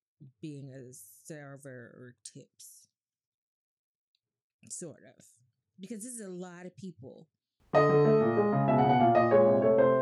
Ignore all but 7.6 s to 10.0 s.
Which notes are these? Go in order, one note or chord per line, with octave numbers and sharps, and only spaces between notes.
D3 D#5
D3
A3
A#2
G#3
C#3
B2 E5
F#5
B2
F#5
A#2 F5
A#2 D#5
G#3 C#5
C3
A3 C#5
C3 C5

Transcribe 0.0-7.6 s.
being a server or tips. Sort of. Because there's a lot of people